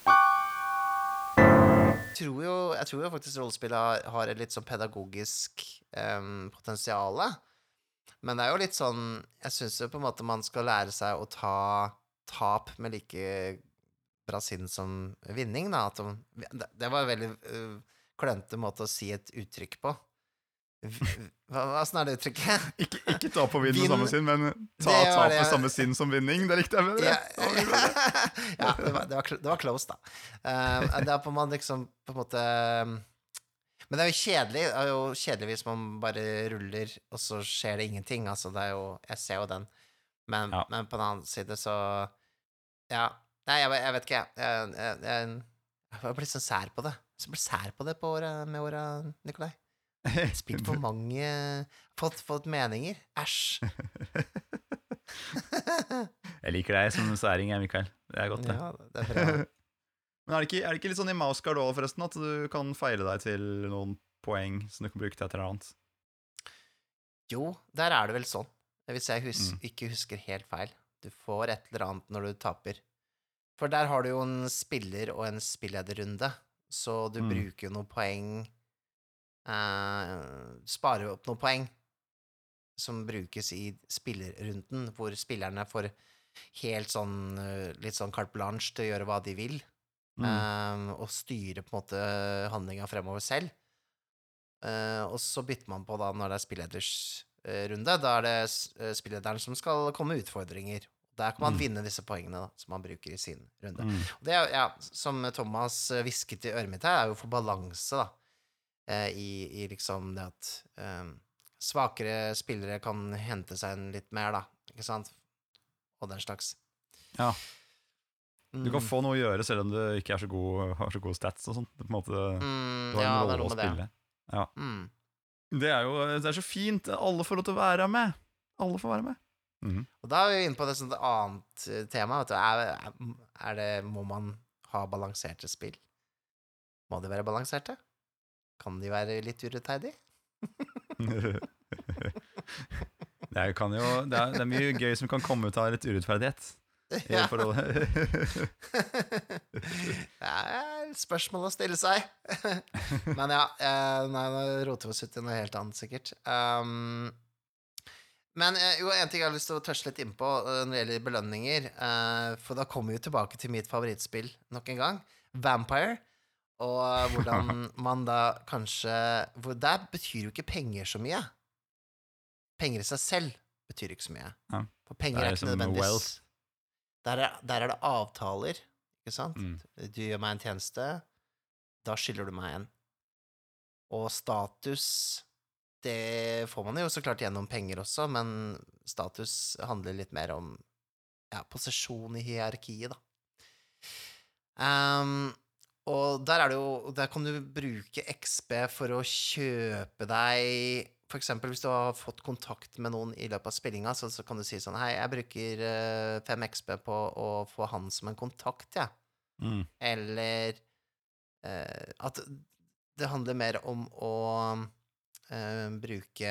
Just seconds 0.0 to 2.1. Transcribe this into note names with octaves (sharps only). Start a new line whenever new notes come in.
G5 C#6 D6 F#6
G1 F#2 A2 C5 A6 B6